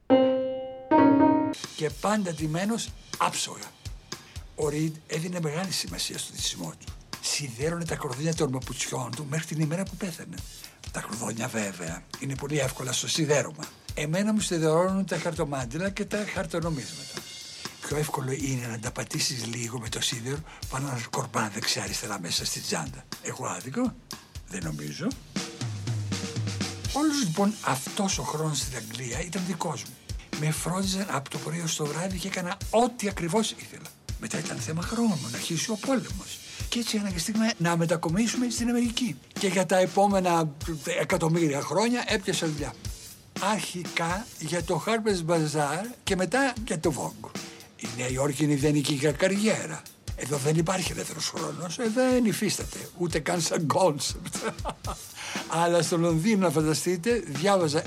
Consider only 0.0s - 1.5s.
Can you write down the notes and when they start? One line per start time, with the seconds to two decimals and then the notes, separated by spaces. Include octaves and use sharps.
0.10 C4
0.91 D#4
0.98 C#4
1.20 D#4